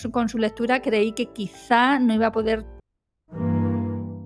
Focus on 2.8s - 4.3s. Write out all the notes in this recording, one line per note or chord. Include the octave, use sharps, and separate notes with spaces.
G2 E3 A#3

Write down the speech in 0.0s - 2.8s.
con su lectura creí que quizá no iba a poder